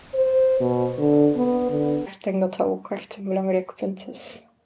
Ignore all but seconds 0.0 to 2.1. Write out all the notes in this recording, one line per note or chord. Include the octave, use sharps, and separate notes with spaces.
C5
B2
D3
B3
D3